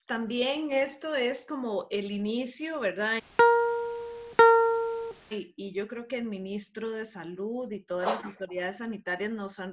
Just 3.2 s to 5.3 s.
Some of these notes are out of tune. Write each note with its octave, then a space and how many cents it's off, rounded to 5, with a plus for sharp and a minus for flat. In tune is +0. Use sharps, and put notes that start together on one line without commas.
A#4 +10
A#4 -30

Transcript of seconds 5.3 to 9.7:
Y, yo creo que el ministro de Salud y todas las autoridades sanitarias nos han